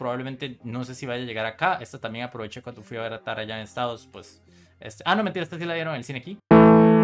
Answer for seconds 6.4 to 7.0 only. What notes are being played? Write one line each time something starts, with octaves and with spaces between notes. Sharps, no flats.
E3 A3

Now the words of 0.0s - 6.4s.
Probablemente no sé si vaya a llegar acá. Esta también aproveché cuando fui a ver a Tara allá en Estados. Pues, este... ah, no, mentira, esta sí la dieron en el cine aquí.